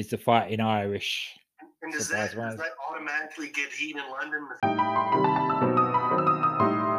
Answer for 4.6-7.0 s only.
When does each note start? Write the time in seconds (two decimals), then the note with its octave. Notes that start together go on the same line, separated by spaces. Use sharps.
4.63 A2 G3 D#4 G5
4.79 B5
4.96 C6
5.12 C3 D#3 G3 B5
5.24 A5
5.36 A5
5.50 E6
5.61 B2 F#3 C4 D#4
5.77 D#6
5.94 B5
6.10 D#3 F#3 C4 D#4
6.18 E6
6.27 D#6
6.43 D#6
6.60 A2 G3 D#4 C6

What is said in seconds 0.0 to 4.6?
is the Fighting Irish. And does that, does that automatically get heat in London the